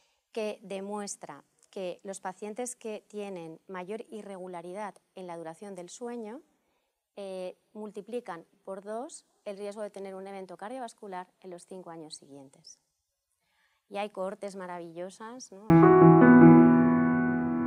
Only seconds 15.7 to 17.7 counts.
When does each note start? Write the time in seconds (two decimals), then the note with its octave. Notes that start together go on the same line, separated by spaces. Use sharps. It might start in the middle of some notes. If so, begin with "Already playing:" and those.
Already playing: E3
15.83 F#4
16.01 E3
16.21 B3
16.41 E3